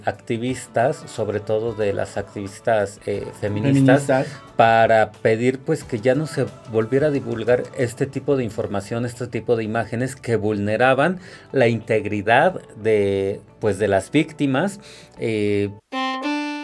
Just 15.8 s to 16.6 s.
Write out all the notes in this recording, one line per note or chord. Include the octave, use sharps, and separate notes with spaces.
C4
D4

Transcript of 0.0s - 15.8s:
activistas, sobre todo de las activistas eh, feministas, Feministas. para pedir pues que ya no se volviera a divulgar este tipo de información, este tipo de imágenes que vulneraban la integridad de pues de las víctimas, eh,